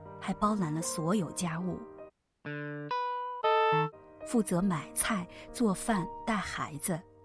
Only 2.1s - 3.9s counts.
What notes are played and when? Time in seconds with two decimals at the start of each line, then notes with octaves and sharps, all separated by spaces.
2.46 D3
2.91 B4
3.44 A4 D#5
3.72 D#3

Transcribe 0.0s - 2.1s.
还包揽了所有家务，